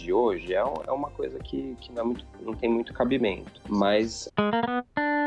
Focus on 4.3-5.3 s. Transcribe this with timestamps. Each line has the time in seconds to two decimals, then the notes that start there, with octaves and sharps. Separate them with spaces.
4.38 G#3
4.53 A#3
4.63 A#3
4.68 B3
4.97 D4